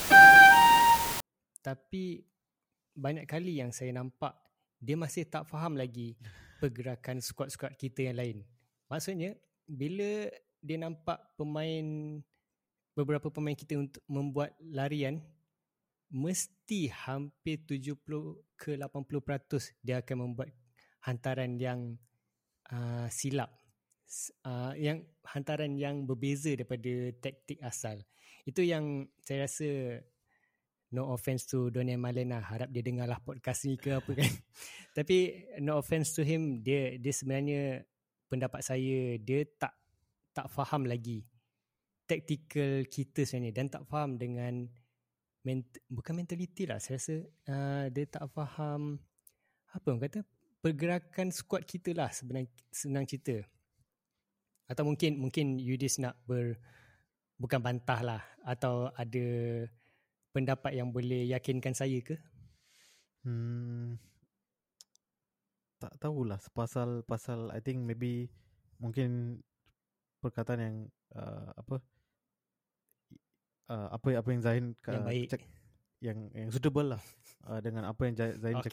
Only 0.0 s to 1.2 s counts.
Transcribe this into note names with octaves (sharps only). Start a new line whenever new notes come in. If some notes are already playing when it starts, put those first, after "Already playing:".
G5
A#5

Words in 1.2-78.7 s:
tapi banyak kali yang saya nampak dia masih tak faham lagi pergerakan skuad-skuad kita yang lain. Maksudnya bila dia nampak pemain beberapa pemain kita untuk membuat larian mesti hampir 70 ke 80% dia akan membuat hantaran yang uh, silap uh, yang hantaran yang berbeza daripada taktik asal. Itu yang saya rasa no offense to Donian Malen lah. Harap dia dengar lah podcast ni ke apa kan. Tapi no offense to him, dia dia sebenarnya pendapat saya, dia tak tak faham lagi tactical kita sebenarnya dan tak faham dengan ment- bukan mentality lah. Saya rasa uh, dia tak faham apa orang kata pergerakan squad kita lah sebenarnya senang cerita atau mungkin mungkin Yudis nak ber bukan bantah lah atau ada pendapat yang boleh yakinkan saya ke? Hmm, tak tahulah pasal pasal I think maybe mungkin perkataan yang uh, apa uh, apa apa yang Zain yang baik check, yang yang suitable lah uh, dengan apa yang Zain okay.